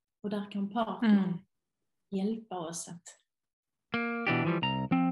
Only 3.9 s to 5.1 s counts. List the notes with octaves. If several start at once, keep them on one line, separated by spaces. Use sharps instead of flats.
A#3
B2 E3 D4 G4
E3 F3 G3
C2 A#5
F3 C4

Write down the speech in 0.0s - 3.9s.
Och där kan partnern mm. hjälpa oss att